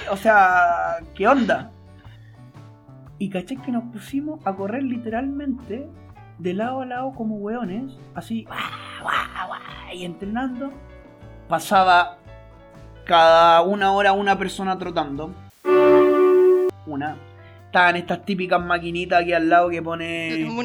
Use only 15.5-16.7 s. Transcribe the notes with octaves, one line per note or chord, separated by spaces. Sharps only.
D4 F#4
F#4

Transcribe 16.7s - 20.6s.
una. Estaban estas típicas maquinitas aquí al lado que pone...